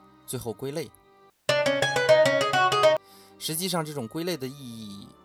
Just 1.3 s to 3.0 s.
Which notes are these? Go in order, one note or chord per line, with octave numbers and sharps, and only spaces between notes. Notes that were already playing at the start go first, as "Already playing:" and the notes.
D4
C#4
G#5
B4
D#4
C#4
G#4
F#4
G#4
D#4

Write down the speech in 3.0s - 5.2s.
实际上，这种归类的意义